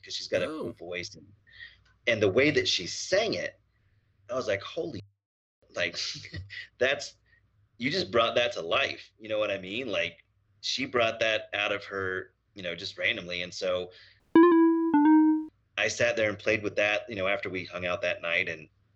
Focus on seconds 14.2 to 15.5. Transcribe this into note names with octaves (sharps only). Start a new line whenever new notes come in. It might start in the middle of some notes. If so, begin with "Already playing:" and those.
E4
F4
E4
D4
D#4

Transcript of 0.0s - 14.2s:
because she's got a Oh. voice. And, and the way that she sang it, I was like, holy like that's you just brought that to life. You know what I mean? Like she brought that out of her, you know, just randomly. And so